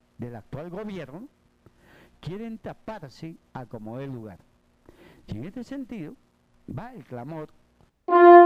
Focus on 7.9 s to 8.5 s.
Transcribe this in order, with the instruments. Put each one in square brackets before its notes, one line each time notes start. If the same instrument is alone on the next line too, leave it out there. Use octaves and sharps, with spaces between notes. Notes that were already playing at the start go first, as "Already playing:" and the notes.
[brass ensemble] F4